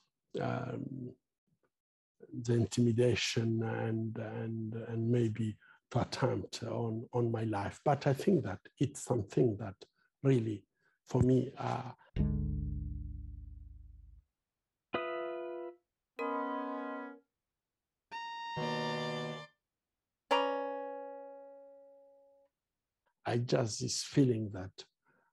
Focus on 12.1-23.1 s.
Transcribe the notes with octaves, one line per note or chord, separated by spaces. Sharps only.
G#1 D2 D3 G#3
F4 B4 E5 D#6
B3 C#4 A#4 D#5 B5 C6
A#5
B2 D#3 A#3 D5 C6
C#4 B4 D5 A#5